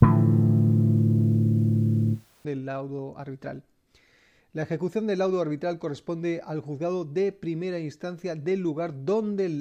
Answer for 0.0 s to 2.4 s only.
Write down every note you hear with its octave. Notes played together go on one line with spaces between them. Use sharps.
A2 D3 E3 F3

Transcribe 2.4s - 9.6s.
del laudo arbitral. La ejecución del laudo arbitral corresponde al juzgado de primera instancia del lugar donde el